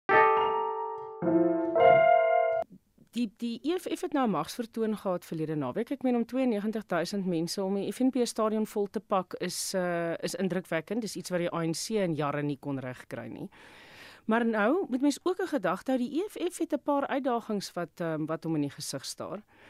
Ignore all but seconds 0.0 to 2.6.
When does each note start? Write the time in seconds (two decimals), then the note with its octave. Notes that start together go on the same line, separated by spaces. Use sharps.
0.09 G4 A4 D#5
0.37 A#5 F7
1.22 F3 E4 E5
1.76 A#4 C5 E5 F5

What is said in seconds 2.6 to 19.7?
die die EFF het nou magsvertoon gehad verlede naweek. Ek meen om 92000 mense om die FNB stadion vol te pak is uh is indrukwekkend. Dis iets wat die ANC in jare nie kon regkry nie. Maar nou moet mens ook 'n gedagte hou, die EFF het 'n paar uitdagings wat um, wat hom in die gesig staar.